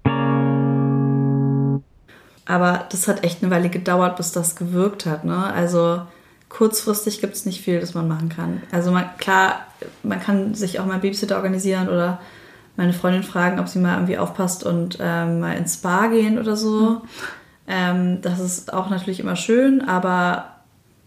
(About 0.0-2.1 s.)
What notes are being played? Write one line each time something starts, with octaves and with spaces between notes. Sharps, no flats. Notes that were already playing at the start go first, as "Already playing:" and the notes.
C#3 A#3 C#5 D5 A#5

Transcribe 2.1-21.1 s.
Aber das hat echt eine Weile gedauert, bis das gewirkt hat. Ne? Also kurzfristig gibt es nicht viel, das man machen kann. Also man, klar, man kann sich auch mal Babysitter organisieren oder meine Freundin fragen, ob sie mal irgendwie aufpasst und ähm, mal ins Spa gehen oder so. Mhm. Ähm, das ist auch natürlich immer schön, aber